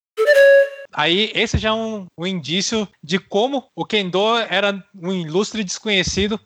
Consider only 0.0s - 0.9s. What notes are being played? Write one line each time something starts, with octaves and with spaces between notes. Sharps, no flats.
A4
D5
C#5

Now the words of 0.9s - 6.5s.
Aí, esse já é um, um indício de como o Kendo era um ilustre desconhecido